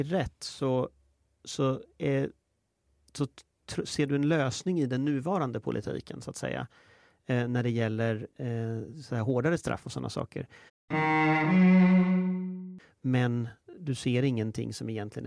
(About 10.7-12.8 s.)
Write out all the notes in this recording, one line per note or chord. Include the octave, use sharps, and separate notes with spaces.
D#3
F#3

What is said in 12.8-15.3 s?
Men du ser ingenting som egentligen